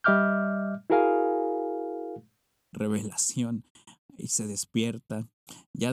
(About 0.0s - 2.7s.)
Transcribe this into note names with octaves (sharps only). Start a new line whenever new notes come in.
G3 D#5 E5 D6 F6 G6
E4 F#4 G#4 A#4 F5 G#5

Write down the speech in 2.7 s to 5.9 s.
revelación y se despierta. Ya